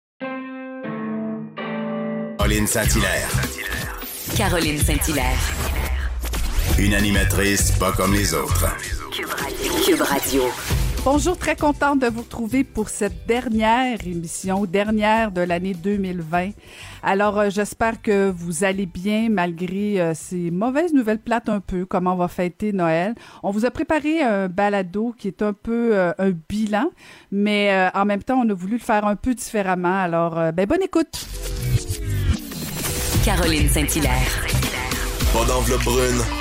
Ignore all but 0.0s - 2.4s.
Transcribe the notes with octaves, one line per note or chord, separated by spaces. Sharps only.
C4 C5
A2 D#3 A3
E2 A3 G4 C5 D5